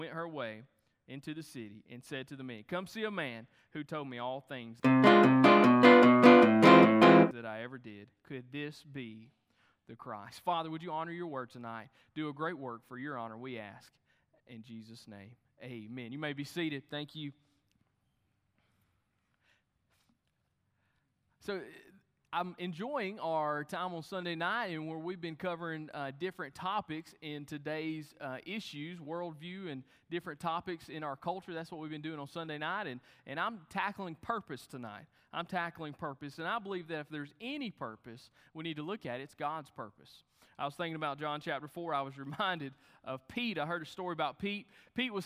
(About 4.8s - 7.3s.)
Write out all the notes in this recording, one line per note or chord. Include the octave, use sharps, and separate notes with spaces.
C3
G#3 D4 F4
C3
G#3 D4 F4
B2
B3 D4 F4
B2
B3 D4 F4
A2
E3 G#3 C4 F4
A2
E3 G#3 C4 F4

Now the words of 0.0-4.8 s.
went her way into the city and said to the men, Come see a man who told me all things